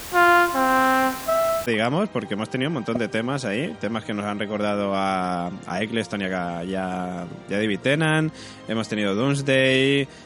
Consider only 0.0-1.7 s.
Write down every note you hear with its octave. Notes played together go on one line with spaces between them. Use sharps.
F4
C4
E5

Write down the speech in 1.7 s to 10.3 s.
digamos, porque hemos tenido un montón de temas ahí, temas que nos han recordado a, a Eccleston y a, y a- y a David Tennant, hemos tenido Doomsday,